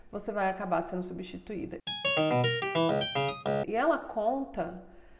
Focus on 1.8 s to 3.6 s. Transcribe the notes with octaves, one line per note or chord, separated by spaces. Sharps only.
G#5
C#5
D#3
B2
A#4
G4
E3
C#2
G5
C#3
D#6
C#2